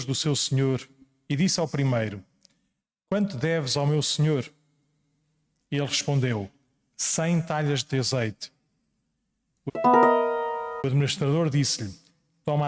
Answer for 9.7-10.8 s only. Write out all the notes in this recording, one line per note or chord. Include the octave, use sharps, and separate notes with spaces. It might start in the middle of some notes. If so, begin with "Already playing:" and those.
E5
B3
A#4
D#5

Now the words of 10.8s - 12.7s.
administrador disse-lhe: Toma